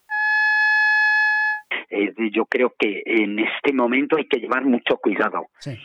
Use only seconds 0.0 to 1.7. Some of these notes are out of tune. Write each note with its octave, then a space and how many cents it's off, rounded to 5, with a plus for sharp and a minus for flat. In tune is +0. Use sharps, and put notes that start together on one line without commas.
G#5 +45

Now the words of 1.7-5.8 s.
eh, yo creo que en este momento hay que llevar mucho cuidado.